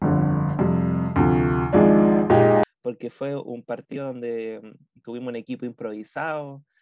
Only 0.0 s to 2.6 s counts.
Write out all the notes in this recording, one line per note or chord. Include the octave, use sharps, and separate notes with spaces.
G1 F2 D3
F2 C3 G3
D2 C3 F3
G#1 G#2 F3 G#3 D4
A#2 G#3 D#4 G4